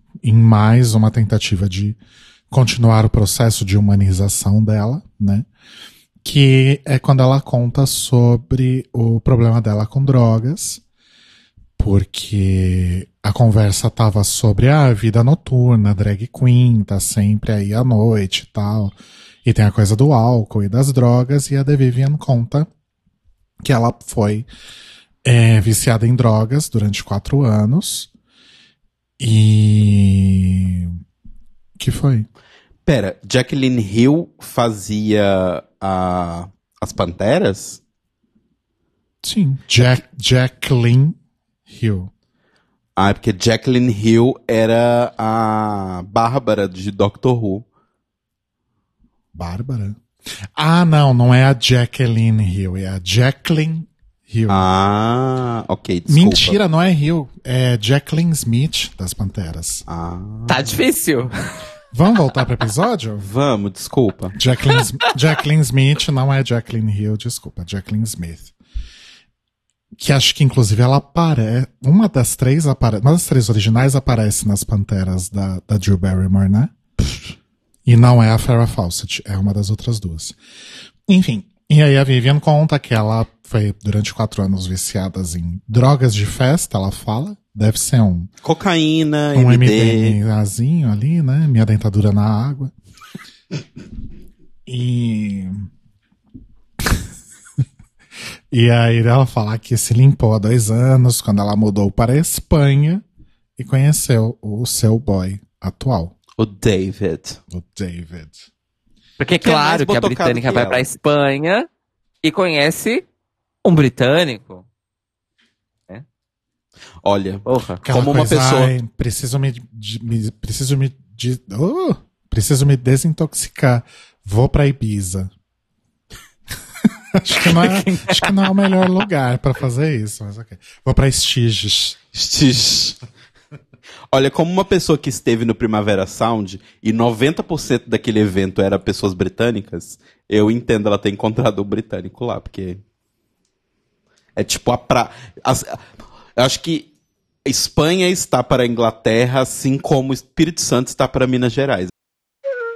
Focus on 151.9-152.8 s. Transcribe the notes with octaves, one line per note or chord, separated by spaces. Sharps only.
C#5
B4
A#4